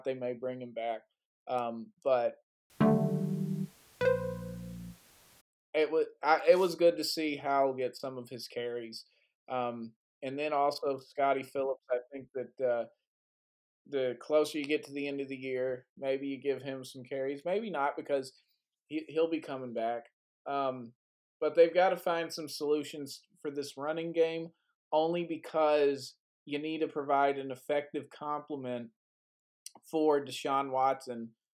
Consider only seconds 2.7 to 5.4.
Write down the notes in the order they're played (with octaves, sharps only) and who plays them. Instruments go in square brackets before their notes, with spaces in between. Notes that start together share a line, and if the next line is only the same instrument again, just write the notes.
[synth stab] D3 A3 [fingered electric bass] D#3 F#3 G3
[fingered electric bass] A#1 [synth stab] B4 C5